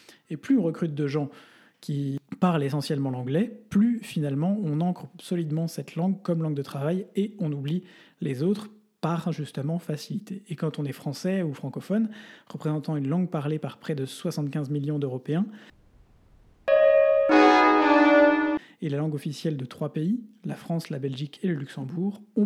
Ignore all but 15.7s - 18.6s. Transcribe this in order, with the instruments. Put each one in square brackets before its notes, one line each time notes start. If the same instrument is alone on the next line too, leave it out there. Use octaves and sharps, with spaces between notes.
[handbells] C#5 D#5
[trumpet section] B3 F#4 G#4 [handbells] D#4
[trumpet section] D4